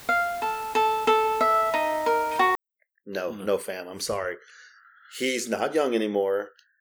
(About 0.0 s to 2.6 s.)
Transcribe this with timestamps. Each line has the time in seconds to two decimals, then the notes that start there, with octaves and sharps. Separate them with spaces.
0.09 F5
0.42 A4
0.75 A4
1.07 A4
1.41 E5
1.74 D#4
2.06 A#4
2.39 F#4